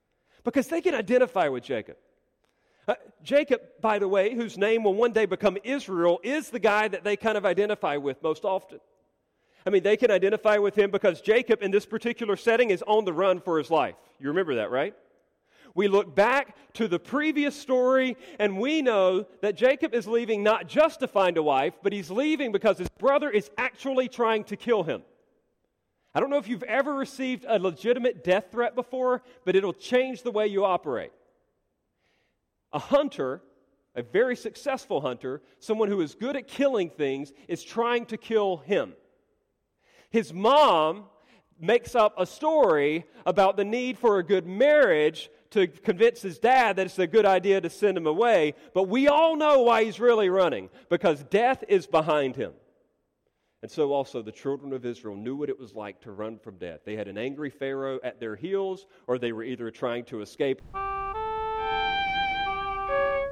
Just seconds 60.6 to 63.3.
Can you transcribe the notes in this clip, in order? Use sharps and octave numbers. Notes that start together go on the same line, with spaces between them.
G4
A4
G5
G4
C#5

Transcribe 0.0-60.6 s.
because they can identify with Jacob. Uh, Jacob, by the way, whose name will one day become Israel, is the guy that they kind of identify with most often. I mean, they can identify with him because Jacob, in this particular setting, is on the run for his life. You remember that, right? We look back to the previous story and we know that Jacob is leaving not just to find a wife, but he's leaving because his brother is actually trying to kill him. I don't know if you've ever received a legitimate death threat before, but it'll change the way you operate. A hunter, a very successful hunter, someone who is good at killing things, is trying to kill him. His mom makes up a story about the need for a good marriage to convince his dad that it's a good idea to send him away. But we all know why he's really running because death is behind him. And so also the children of Israel knew what it was like to run from death. They had an angry Pharaoh at their heels, or they were either trying to escape